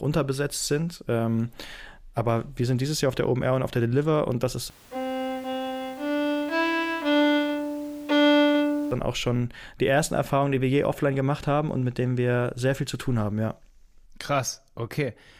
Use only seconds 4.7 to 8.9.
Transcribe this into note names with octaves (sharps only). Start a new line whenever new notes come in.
C4
C4
D4
E4
D4
D4